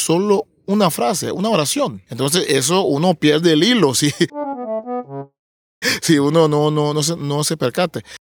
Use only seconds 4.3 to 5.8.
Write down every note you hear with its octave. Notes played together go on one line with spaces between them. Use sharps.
D4
C#4
B3
A3
B3
C#3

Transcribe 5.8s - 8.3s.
si uno no, no, no, se, no se percate.